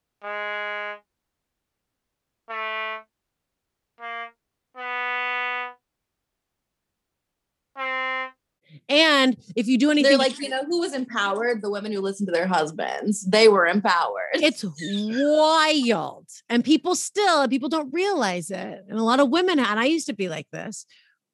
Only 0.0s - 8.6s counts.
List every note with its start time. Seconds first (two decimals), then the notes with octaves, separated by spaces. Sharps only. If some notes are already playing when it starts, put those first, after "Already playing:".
0.24 G#3
2.49 A3
4.00 A#3
4.77 B3
7.78 C4